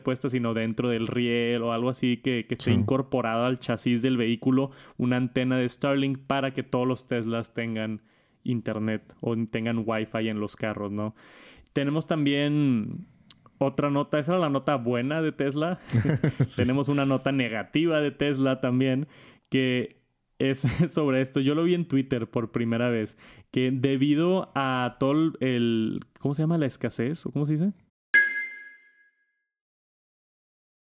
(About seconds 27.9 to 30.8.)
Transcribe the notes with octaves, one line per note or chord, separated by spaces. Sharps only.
G#6 C7